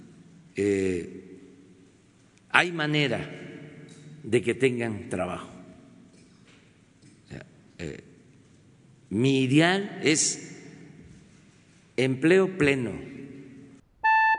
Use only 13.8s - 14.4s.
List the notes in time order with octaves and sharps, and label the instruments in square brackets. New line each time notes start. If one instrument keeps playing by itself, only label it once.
[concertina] A5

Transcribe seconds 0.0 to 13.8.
Eh, hay manera de que tengan trabajo. Eh, mi ideal es empleo pleno,